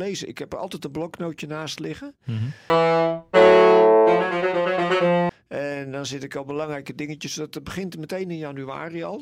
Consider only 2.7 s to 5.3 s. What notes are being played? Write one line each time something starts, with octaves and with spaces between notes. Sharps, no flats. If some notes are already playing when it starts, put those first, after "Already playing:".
Already playing: E3
A2 F#3
F3
F#3
F3
F#3
F3
F#3
F3
F#3
F3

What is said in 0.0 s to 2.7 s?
lezen. Ik heb er altijd een bloknootje naast liggen. Mm-hmm.